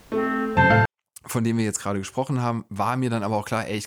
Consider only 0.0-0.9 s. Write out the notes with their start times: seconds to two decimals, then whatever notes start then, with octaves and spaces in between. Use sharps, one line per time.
0.12 A3 C4
0.57 F#2 C3 C5 A5
0.69 A2 A4 F5